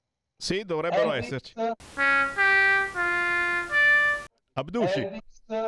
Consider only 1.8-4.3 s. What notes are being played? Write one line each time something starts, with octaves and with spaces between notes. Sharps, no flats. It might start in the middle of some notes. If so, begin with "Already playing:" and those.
C#4
G4
F4
D5